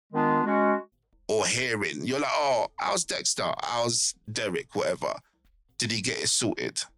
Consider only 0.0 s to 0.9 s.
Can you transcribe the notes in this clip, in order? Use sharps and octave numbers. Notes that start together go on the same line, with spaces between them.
D#3 G#3 B3 D4 F4
G#3 C#4 F#4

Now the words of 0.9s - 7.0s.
or hearing, you're like, oh, how's Dexter? How's Derek? Whatever. Did he get it sorted?